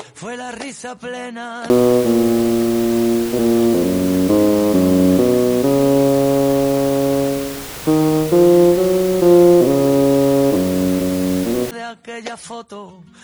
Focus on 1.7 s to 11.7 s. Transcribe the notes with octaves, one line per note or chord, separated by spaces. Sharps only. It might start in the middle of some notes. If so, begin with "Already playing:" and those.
Already playing: B2
A#2
B2
A#2
F2
F#2
G#2
F#2
B2
C#3
D#3
F3
F#3
F3
B2
C#3
G#2
F#2
F#2
A#2
B2